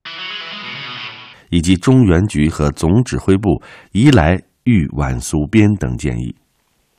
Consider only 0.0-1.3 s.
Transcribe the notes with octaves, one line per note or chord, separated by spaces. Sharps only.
E3
F#3
G#3
E3
G#3
B2
C#3
B2
A2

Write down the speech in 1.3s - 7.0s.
以及中原局和总指挥部移来豫皖苏边等建议。